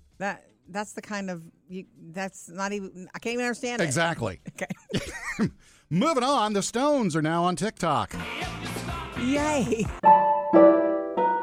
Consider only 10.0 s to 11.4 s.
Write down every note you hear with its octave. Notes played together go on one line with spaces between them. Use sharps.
D5 A5 B5
E4 G4 B4 D5
B4 A#5